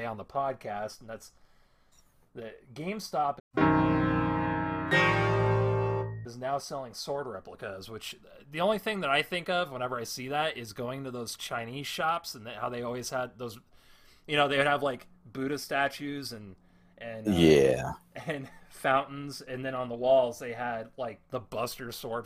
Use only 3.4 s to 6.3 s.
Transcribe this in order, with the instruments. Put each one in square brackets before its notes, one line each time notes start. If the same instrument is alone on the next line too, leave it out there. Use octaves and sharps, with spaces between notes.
[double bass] A#1 C4 [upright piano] F#2 D#3
[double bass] A1 [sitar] D#3 F3 G3 [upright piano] A#6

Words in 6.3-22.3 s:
is now selling sword replicas. Which the only thing that I think of whenever I see that is going to those Chinese shops and how they always had those, you know, they would have like Buddha statues and and uh, Yeah, and fountains, and then on the walls they had like the Buster Sword